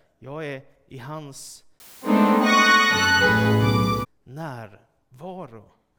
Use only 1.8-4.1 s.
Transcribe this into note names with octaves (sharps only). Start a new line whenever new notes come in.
G#3 A3 B3 C4 D4 D#4
C#6 D#6 F#6 A#6
F#2 A4 F#6
A1 G#4 B4
B1 D6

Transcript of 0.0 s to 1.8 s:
jag är i hans